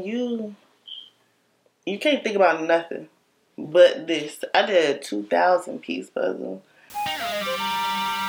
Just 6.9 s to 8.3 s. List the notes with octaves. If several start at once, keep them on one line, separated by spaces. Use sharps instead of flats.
G#5
D#4 G5
G#3 F5
D#5
G3
C5
A#5